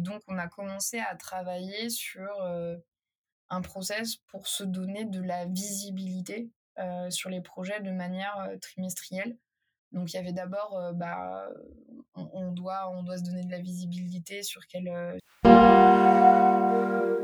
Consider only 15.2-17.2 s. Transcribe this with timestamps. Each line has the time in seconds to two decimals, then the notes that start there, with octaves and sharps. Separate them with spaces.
15.45 G3 A#3 F4 F#5
16.68 A#4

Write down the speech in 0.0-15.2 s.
donc on a commencé à travailler sur un process pour se donner de la visibilité euh, sur les projets de manière euh, trimestrielle. Donc il y avait d'abord, euh, bah, on, doit on doit se donner de la visibilité sur quelle